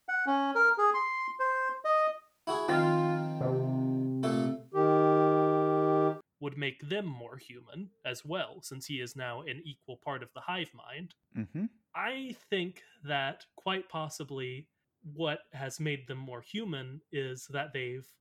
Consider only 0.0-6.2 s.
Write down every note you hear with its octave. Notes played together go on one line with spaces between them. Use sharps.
F#5
C#4
A#4
G#4
C6
C5
D#5
E4 F#4 G#4
D#3 F3 C4 F4
C3
A#2 A3 A4
D#3 G4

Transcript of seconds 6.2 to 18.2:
would make them more human as well since he is now an equal part of the hive mind mm-hmm. I think that quite possibly what has made them more human is that they've.